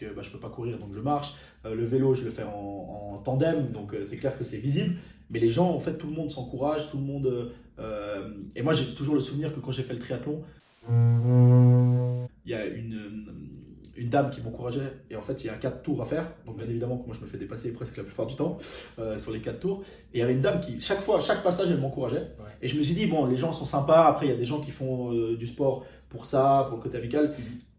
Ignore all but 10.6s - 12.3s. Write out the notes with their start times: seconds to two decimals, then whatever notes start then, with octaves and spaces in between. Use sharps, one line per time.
10.85 A#2
11.25 B2